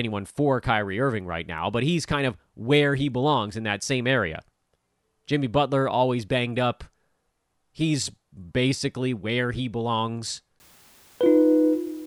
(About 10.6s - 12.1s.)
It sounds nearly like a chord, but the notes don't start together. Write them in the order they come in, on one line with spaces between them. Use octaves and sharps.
B4 F4 D#4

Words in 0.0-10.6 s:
anyone for Kyrie Irving right now, but he's kind of where he belongs in that same area. Jimmy Butler, always banged up. He's basically where he belongs.